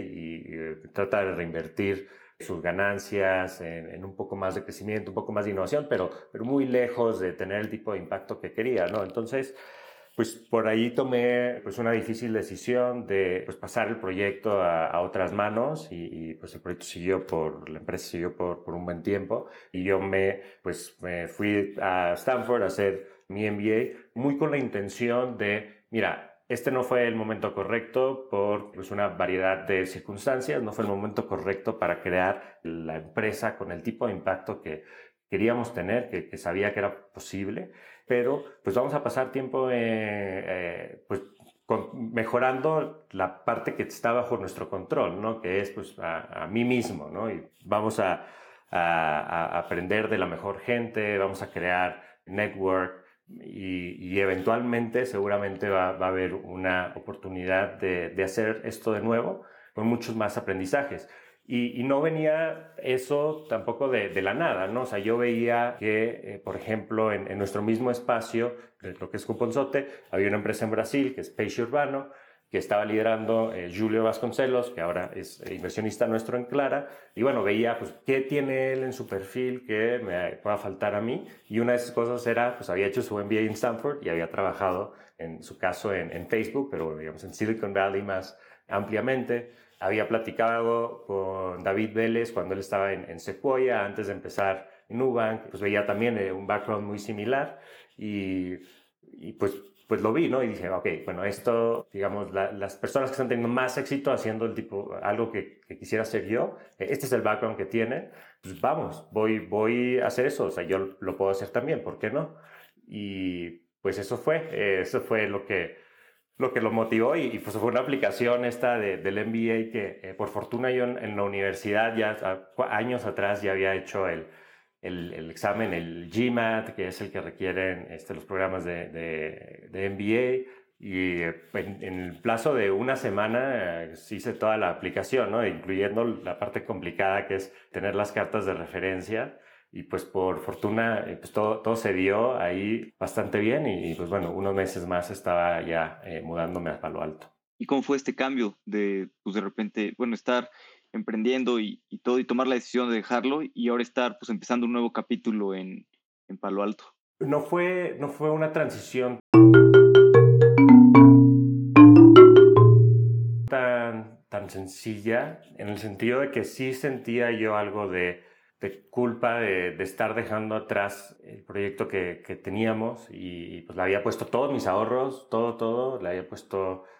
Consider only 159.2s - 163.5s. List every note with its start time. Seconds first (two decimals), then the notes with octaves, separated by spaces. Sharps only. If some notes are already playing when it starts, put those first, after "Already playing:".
159.34 B2 E4
159.54 G4
159.74 G4
159.95 G4
160.14 B2 A#4
160.42 A#4
160.58 C#4
160.69 B3
160.95 B2 C#4
161.76 A#2 D4
161.96 E4
162.16 F#4
162.36 G4
162.56 A#2